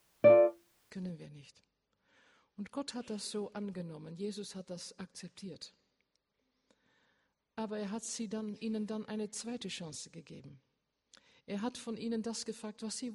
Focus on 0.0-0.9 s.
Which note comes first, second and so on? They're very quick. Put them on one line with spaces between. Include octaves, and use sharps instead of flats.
D5 A4 F4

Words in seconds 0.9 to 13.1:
können wir nicht. Und Gott hat das so angenommen, Jesus hat das akzeptiert. Aber er hat sie dann, ihnen dann eine zweite Chance gegeben. Er hat von ihnen das gefragt, was sie